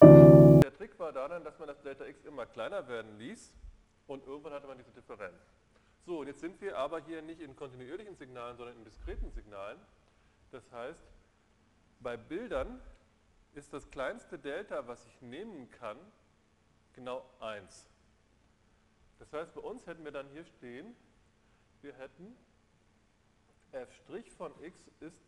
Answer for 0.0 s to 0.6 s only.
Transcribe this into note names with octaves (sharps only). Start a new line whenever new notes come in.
D2 C3 E3 D5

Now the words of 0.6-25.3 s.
der Trick war da dann, dass man das Delta x immer kleiner werden ließ und irgendwann hatte man diese Differenz. So, und jetzt sind wir aber hier nicht in kontinuierlichen Signalen, sondern in diskreten Signalen. Das heißt, bei Bildern ist das kleinste Delta, was ich nehmen kann, genau 1. Das heißt, bei uns hätten wir dann hier stehen, wir hätten f' von x ist